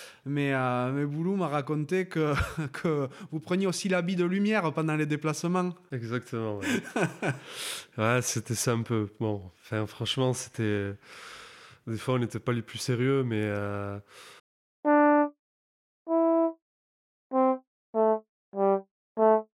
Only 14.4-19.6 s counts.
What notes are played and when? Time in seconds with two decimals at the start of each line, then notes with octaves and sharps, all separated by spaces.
14.86 D4
16.09 E4
17.33 C4
17.94 A3
18.56 G3
19.17 A3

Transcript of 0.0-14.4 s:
Mais, mais Boulou m'a raconté que, que vous preniez aussi l'habit de lumière pendant les déplacements. Exactement. Ouais, ouais c'était ça un peu. Bon, enfin, franchement, c'était. Des fois, on n'était pas les plus sérieux, mais euh,